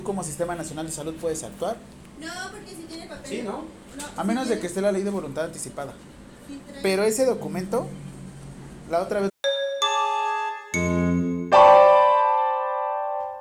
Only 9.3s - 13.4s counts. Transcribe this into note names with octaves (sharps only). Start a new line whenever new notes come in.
C#5
G#4 A5 D6
F2 G#3 C#7
C5 D5 G5 A5 B5 C#6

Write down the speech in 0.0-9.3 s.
como Sistema Nacional de Salud puedes actuar, No, porque si tiene papel. Sí, ¿no? a menos de que esté la ley de voluntad anticipada. sí Pero ese documento, la otra vez